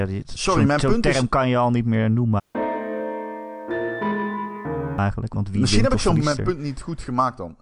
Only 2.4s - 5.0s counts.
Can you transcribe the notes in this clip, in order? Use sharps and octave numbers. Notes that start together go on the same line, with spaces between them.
A3 D#4 C5 D5
A#2 E4 A6
G#3 B5 A6
D#2 C#3